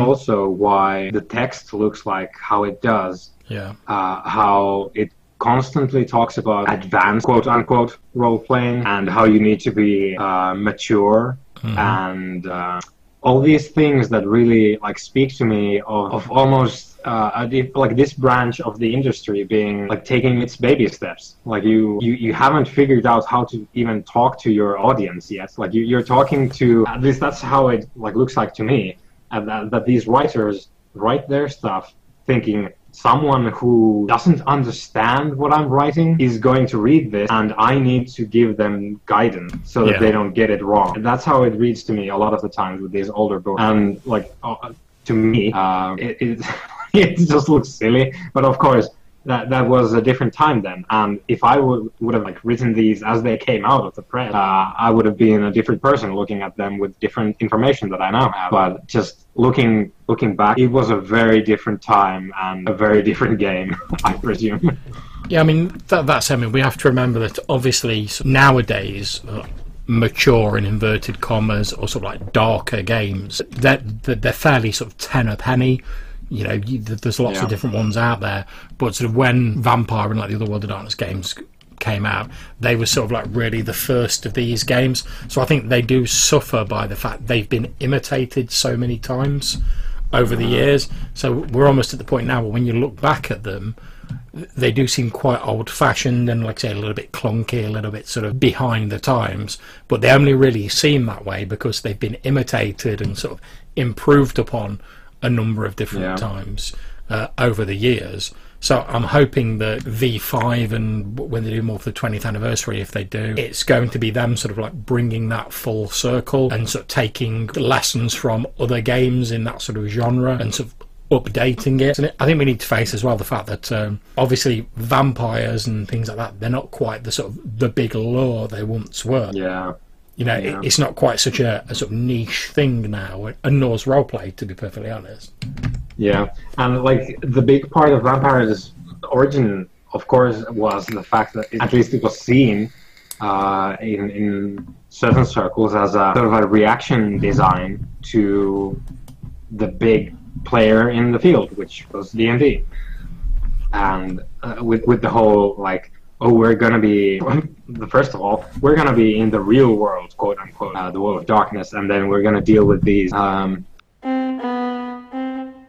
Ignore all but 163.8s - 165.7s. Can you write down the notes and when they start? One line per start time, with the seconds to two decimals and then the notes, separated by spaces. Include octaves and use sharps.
164.04 C4
164.40 B3
165.12 C4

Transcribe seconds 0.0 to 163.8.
also why the text looks like how it does. Yeah. uh, how it constantly talks about advanced quote unquote role playing and how you need to be uh, mature and uh, all these things that really like speak to me of, of almost uh, like this branch of the industry being like taking its baby steps like you you, you haven't figured out how to even talk to your audience yet like you, you're talking to at least that's how it like looks like to me and that, that these writers write their stuff thinking someone who doesn't understand what I'm writing is going to read this and I need to give them guidance so that Yeah. they don't get it wrong. And that's how it reads to me a lot of the times with these older books. And like uh, to me, uh, it, it, it just looks silly. But of course, that that was a different time then. And if I would would have like written these as they came out of the press, uh, I would have been a different person looking at them with different information that I now have. But just looking looking back, it was a very different time and a very different game, I presume. Yeah, I mean that, that's. I mean, we have to remember that obviously nowadays, uh, mature in inverted commas or sort of like darker games. They're, they're fairly sort of ten a penny. You know, you, there's lots Yeah. of different ones out there, but sort of when Vampire and like the other World of Darkness games came out, they were sort of like really the first of these games. So I think they do suffer by the fact they've been imitated so many times over the uh-huh. years. So we're almost at the point now where when you look back at them, they do seem quite old fashioned and like I say a little bit clunky, a little bit sort of behind the times. But they only really seem that way because they've been imitated and sort of improved upon a number of different Yeah. times uh, over the years. So I'm hoping that V5 and when they do more for the 20th anniversary, if they do, it's going to be them sort of like bringing that full circle and sort of taking lessons from other games in that sort of genre and sort of updating it. And I think we need to face as well the fact that um, obviously vampires and things like that, they're not quite the sort of the big lore they once were. Yeah. You know, Yeah. it, it's not quite such a, a sort of niche thing now, and nor's roleplay, to be perfectly honest. Yeah, and like the big part of Vampire's origin, of course, was the fact that at least it was seen uh, in in certain circles as a sort of a reaction design to the big player in the field, which was D and D, and uh, with with the whole like. Oh, we're gonna be. First of all, we're gonna be in the real world, quote unquote, uh, the world of darkness, and then we're gonna deal with these um,